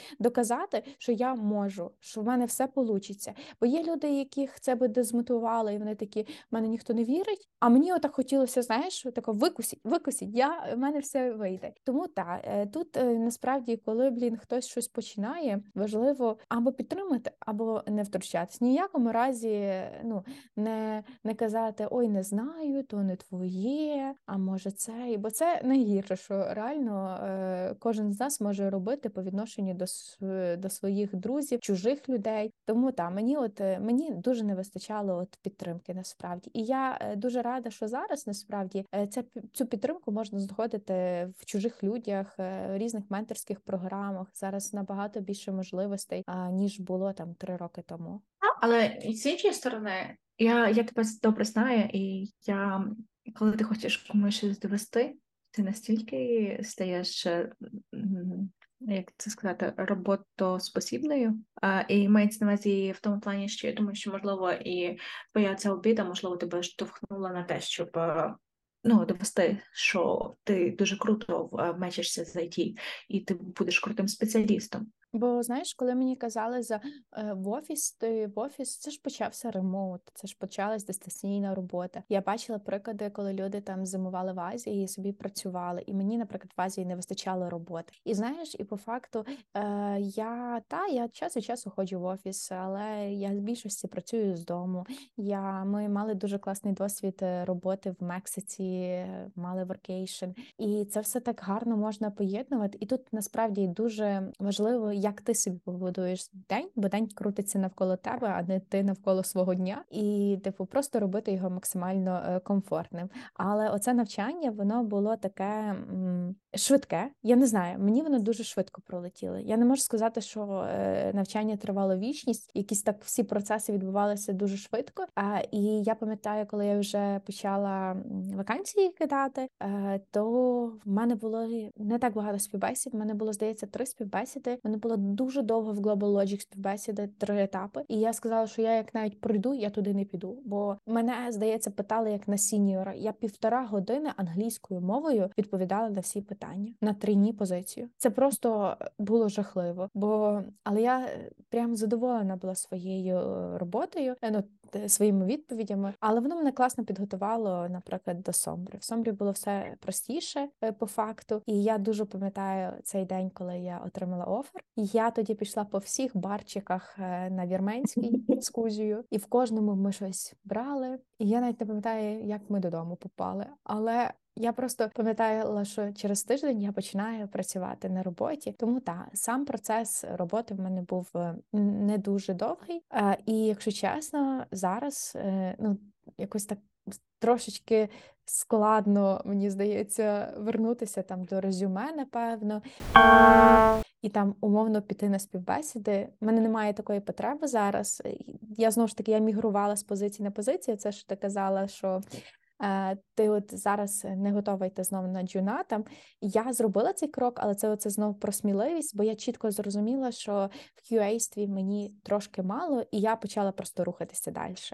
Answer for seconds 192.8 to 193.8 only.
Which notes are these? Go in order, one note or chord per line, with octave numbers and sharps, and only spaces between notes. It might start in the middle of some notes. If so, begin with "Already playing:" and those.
A3 A#3 G5 C#6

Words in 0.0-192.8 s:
доказати, що я можу, що в мене все вийде. Бо є люди, яких це би дезмотивувало, і вони такі, в мене ніхто не вірить. А мені отак хотілося, знаєш, тако викусіть, викусіть, я в мене все вийде. Тому так, е, тут е, насправді, коли блін хтось щось починає, важливо або підтримати, або не втручатись. Ні в якому разі ну, не не казати Ой, не знаю, то не твоє, а може це. Бо це найгірше, що реально реально е, кожен з нас може робити по відношенню до до своїх друзів, чужих людей. Тому та мені, от е, мені дуже не вистачало от підтримки насправді. І я е, дуже рада, що зараз насправді ця цю підтримку можна знаходити в чужих людях, різних менторських програмах. Зараз набагато більше можливостей ніж було там три роки тому. Але з іншої сторони, я я тебе добре знаю, і я коли ти хочеш комусь щось довести ти настільки стаєш, е, як це сказати, роботоспосібною, і мається на увазі в тому плані, що я думаю, що можливо і твоя ця обіда, можливо, тебе штовхнула на те, щоб. Е, ну, довести, що ти дуже круто мечешся з IT, і ти будеш крутим спеціалістом. Бо знаєш, коли мені казали за е, в офіс, ти в офіс, це ж почався ремоут, це ж почалась дистанційна робота. Я бачила приклади, коли люди там зимували в Азії і собі працювали. І мені, наприклад, в Азії не вистачало роботи. І знаєш, і по факту е, я та я час від часу ходжу в офіс, але я в більшості працюю з дому. Я Ми мали дуже класний досвід е, роботи в Мексиці, мали workation, і це все так гарно можна поєднувати. І тут насправді дуже важливо як ти собі побудуєш день, бо день крутиться навколо тебе, а не ти навколо свого дня, і типу просто робити його максимально е, комфортним. Але оце навчання воно було таке м, швидке. Я не знаю, мені воно дуже швидко пролетіло. Я не можу сказати, що е, навчання тривало вічність, якісь так всі процеси відбувалися дуже швидко. І я пам'ятаю, коли я вже почала вакансії кидати, е, то в мене було не так багато співбесід. В мене було здається три співбесіди. В мене було була дуже довго в Global Logic співбесіди, три етапи. І я сказала, що я як навіть пройду, я туди не піду. Бо мене здається питали як на сіньора. Я півтора години англійською мовою відповідала на всі питання на трійні позицію. Це просто було жахливо. Бо але я прям задоволена була своєю роботою. Ну своїми відповідями, але воно мене класно підготувало, наприклад, до Сомбри. В Сомбрі було все простіше е, по факту, і я дуже пам'ятаю цей день, коли я отримала офер. Я тоді пішла по всіх барчиках е, на Вірменській з і в кожному ми щось брали. І я навіть не пам'ятаю, як ми додому попали. Але я просто пам'ятала, що через тиждень я починаю працювати на роботі, тому та сам процес роботи в мене був е, не дуже довгий. І якщо чесно, зараз ну якось так трошечки складно, мені здається, вернутися там до резюме, напевно,